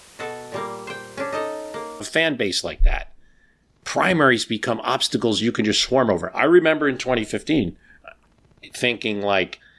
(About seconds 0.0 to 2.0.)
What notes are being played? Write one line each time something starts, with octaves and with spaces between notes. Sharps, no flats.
B2 F#4 A4 F#5
A#2 G3 A#3
C5 G5
C#4 D4
D#4 A4 D#5
A#3